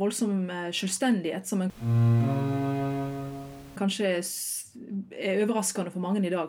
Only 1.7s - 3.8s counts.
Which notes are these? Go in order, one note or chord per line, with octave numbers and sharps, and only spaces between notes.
A#2
C#3